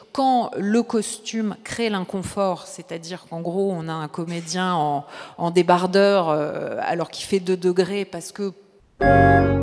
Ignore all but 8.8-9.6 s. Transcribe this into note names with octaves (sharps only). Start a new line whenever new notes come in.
F#1 C#4 G4 F5 G#6